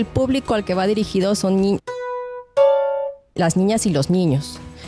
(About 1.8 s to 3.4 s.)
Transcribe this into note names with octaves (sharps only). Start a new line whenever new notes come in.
B4
C#5 D5 F5 A5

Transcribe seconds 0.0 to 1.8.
público al que va dirigido son